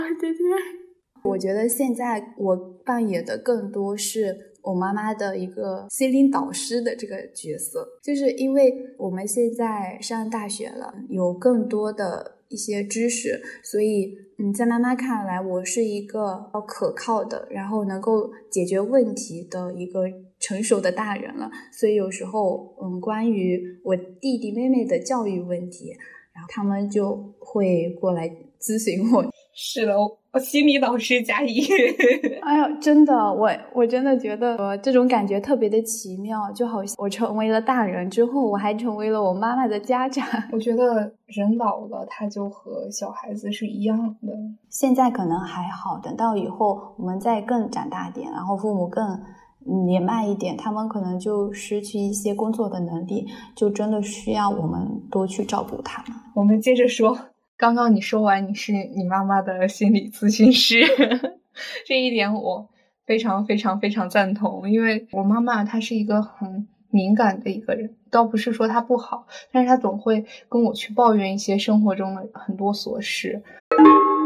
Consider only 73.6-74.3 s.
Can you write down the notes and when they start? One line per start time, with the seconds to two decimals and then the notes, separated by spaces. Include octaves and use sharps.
73.72 A#4
73.78 D#4
73.85 G4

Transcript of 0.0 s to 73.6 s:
对对。我觉得现在我扮演的更多是我妈妈的一个心灵导师的这个角色，就是因为我们现在上大学了，有更多的一些知识，所以嗯，在妈妈看来，我是一个要可靠的，然后能够解决问题的一个成熟的大人了。所以有时候，嗯，关于我弟弟妹妹的教育问题，然后他们就会过来咨询我。是的，我心理导师加一。哎呦，真的，我我真的觉得，呃，这种感觉特别的奇妙，就好像我成为了大人之后，我还成为了我妈妈的家长。我觉得人老了，他就和小孩子是一样的。现在可能还好，等到以后我们再更长大点，然后父母更年迈一点，他们可能就失去一些工作的能力，就真的需要我们多去照顾他们。我们接着说。刚刚你说完你是你妈妈的心理咨询师，这一点我非常非常非常赞同，因为我妈妈她是一个很敏感的一个人，倒不是说她不好，但是她总会跟我去抱怨一些生活中的很多琐事，